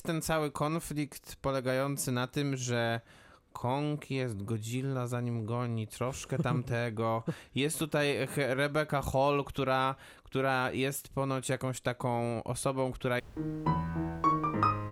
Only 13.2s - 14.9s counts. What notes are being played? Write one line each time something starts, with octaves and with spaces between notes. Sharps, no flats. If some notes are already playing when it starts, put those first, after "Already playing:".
D#3
E2 B5
E3
D#3 C#6
D6
G#2
D#6